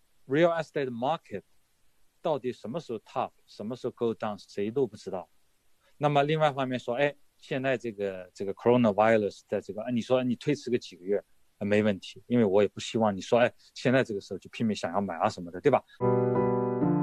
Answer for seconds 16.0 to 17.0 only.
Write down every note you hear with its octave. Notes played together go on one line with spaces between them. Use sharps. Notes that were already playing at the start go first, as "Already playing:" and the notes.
Already playing: B2 G3 B4 B5
B2 G3 B4 B5
D3 F3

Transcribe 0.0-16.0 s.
，Real Estate Market。到底什么时候 top，什么时候 go down，谁都不知道。那么另外一方面说，哎，现在这个这个 coronavirus 在这个，你说你推迟个几个月，没问题，因为我也不希望你说，哎，现在这个时候就拼命想要买啊什么的，对吧？